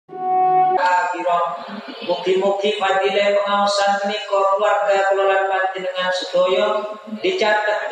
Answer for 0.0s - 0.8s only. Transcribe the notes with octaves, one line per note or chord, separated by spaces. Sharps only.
F#4